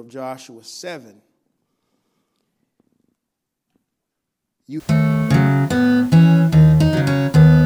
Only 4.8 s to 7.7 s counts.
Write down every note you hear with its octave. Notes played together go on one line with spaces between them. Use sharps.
D#2 A3
C#3 F#3
A2 B3
E3 C#4
D#2 D#4
D#4
C#3 F#3
C#4
D#2 B3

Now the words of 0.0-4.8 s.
of Joshua 7, you